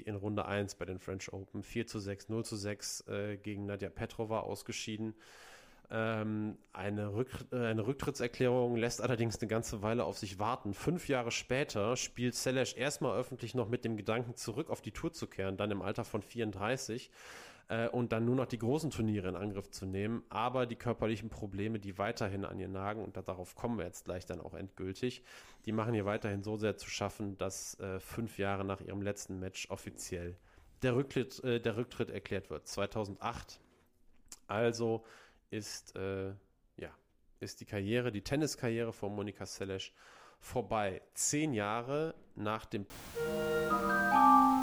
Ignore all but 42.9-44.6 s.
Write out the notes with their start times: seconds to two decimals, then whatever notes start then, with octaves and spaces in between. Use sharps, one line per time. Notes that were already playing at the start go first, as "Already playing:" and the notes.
43.16 C#2 D#3 A#4
43.70 G3 A#3 E4 D#6
43.90 G6
44.11 C4 G#5 A5 D6